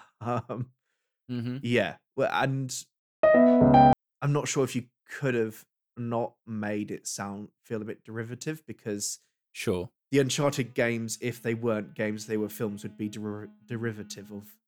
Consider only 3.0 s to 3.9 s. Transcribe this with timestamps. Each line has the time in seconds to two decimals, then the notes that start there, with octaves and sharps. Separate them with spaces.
3.23 D#5
3.34 B3 E5
3.61 C#2
3.74 G5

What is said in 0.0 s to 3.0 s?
um hmm yeah. Well, and